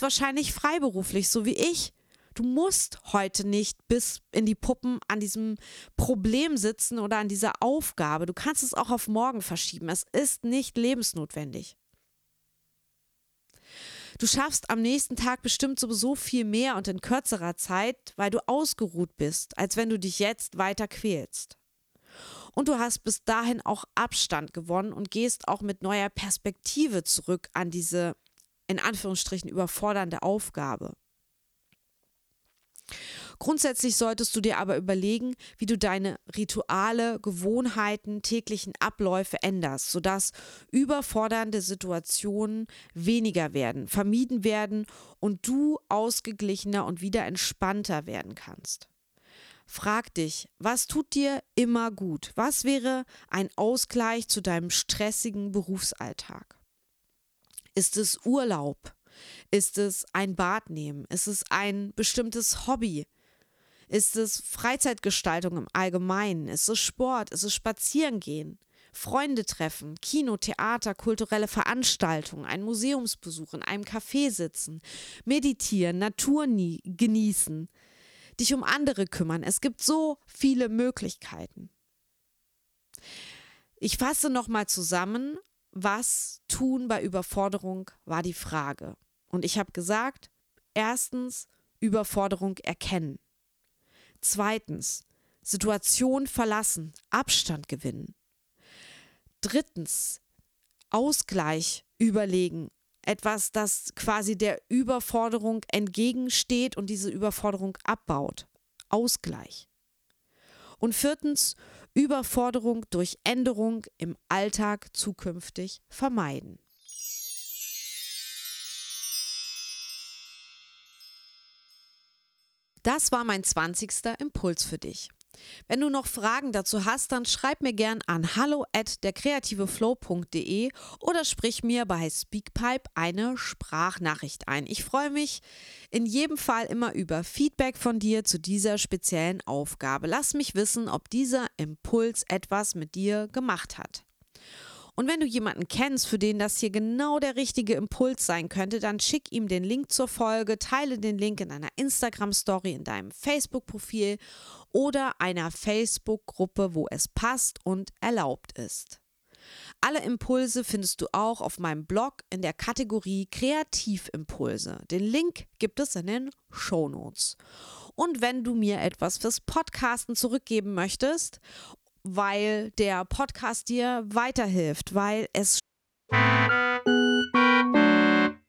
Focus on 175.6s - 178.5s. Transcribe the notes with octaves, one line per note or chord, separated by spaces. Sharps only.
A2 A3 B3 C4
B3 F6
B3 G#4 F#6
B3 A#4 B4 G5 C#6
F#3 A3 D4 C5 D5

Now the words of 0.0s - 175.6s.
wahrscheinlich freiberuflich, so wie ich. Du musst heute nicht bis in die Puppen an diesem Problem sitzen oder an dieser Aufgabe. Du kannst es auch auf morgen verschieben. Es ist nicht lebensnotwendig. Du schaffst am nächsten Tag bestimmt sowieso viel mehr und in kürzerer Zeit, weil du ausgeruht bist, als wenn du dich jetzt weiter quälst. Und du hast bis dahin auch Abstand gewonnen und gehst auch mit neuer Perspektive zurück an diese in Anführungsstrichen überfordernde Aufgabe. Grundsätzlich solltest du dir aber überlegen, wie du deine Rituale, Gewohnheiten, täglichen Abläufe änderst, sodass überfordernde Situationen weniger werden, vermieden werden und du ausgeglichener und wieder entspannter werden kannst. Frag dich, was tut dir immer gut? Was wäre ein Ausgleich zu deinem stressigen Berufsalltag? Ist es Urlaub? Ist es ein Bad nehmen? Ist es ein bestimmtes Hobby? Ist es Freizeitgestaltung im Allgemeinen? Ist es Sport? Ist es Spazierengehen? Freunde treffen, Kino, Theater, kulturelle Veranstaltungen, ein Museumsbesuch, in einem Café sitzen, meditieren, Natur nie, genießen, dich um andere kümmern. Es gibt so viele Möglichkeiten. Ich fasse nochmal zusammen, was tun bei Überforderung war die Frage. Und ich habe gesagt, erstens Überforderung erkennen. Zweitens, Situation verlassen, Abstand gewinnen. Drittens, Ausgleich überlegen, etwas, das quasi der Überforderung entgegensteht und diese Überforderung abbaut. Ausgleich. Und viertens, Überforderung durch Änderung im Alltag zukünftig vermeiden. Das war mein 20. Impuls für dich. Wenn du noch Fragen dazu hast, dann schreib mir gern an hallo at derkreativeflow.de oder sprich mir bei Speakpipe eine Sprachnachricht ein. Ich freue mich in jedem Fall immer über Feedback von dir zu dieser speziellen Aufgabe. Lass mich wissen, ob dieser Impuls etwas mit dir gemacht hat. Und wenn du jemanden kennst, für den das hier genau der richtige Impuls sein könnte, dann schick ihm den Link zur Folge, teile den Link in einer Instagram-Story, in deinem Facebook-Profil oder einer Facebook-Gruppe, wo es passt und erlaubt ist. Alle Impulse findest du auch auf meinem Blog in der Kategorie Kreativimpulse. Den Link gibt es in den Show Notes. Und wenn du mir etwas fürs Podcasten zurückgeben möchtest weil der Podcast dir weiterhilft, weil es